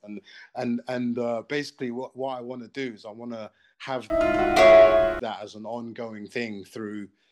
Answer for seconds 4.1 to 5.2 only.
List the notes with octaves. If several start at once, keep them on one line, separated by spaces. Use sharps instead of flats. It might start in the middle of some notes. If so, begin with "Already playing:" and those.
Already playing: D#4 E4
F4
F4
F#4
E4 F#4 G#4 C#5